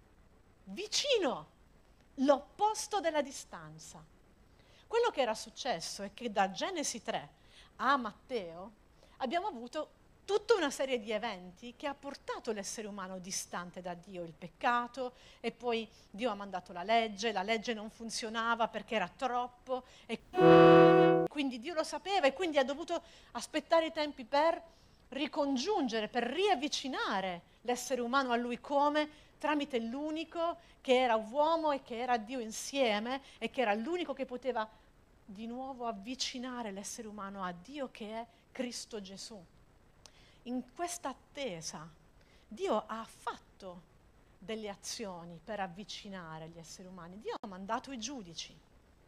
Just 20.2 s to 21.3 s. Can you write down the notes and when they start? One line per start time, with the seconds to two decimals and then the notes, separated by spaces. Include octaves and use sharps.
20.37 E3 F#4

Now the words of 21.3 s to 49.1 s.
quindi Dio lo sapeva e quindi ha dovuto aspettare i tempi per ricongiungere, per riavvicinare l'essere umano a lui come? Tramite l'unico che era uomo e che era Dio insieme e che era l'unico che poteva di nuovo avvicinare l'essere umano a Dio che è Cristo Gesù in questa attesa Dio ha fatto delle azioni per avvicinare gli esseri umani. Dio ha mandato i giudici.